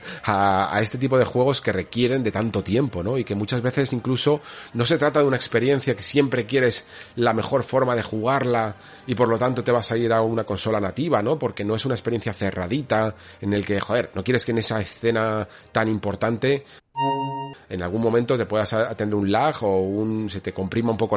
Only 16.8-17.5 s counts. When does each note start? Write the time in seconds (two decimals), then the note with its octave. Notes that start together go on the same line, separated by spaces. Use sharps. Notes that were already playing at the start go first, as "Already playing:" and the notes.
16.97 C#3 A#5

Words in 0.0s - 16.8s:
a, a, este tipo de juegos que requieren de tanto tiempo, ¿no? Y que muchas veces incluso no se trata de una experiencia que siempre quieres la mejor forma de jugarla y por lo tanto te vas a ir a una consola nativa, ¿no? Porque no es una experiencia cerradita en el que, joder, no quieres que en esa escena tan importante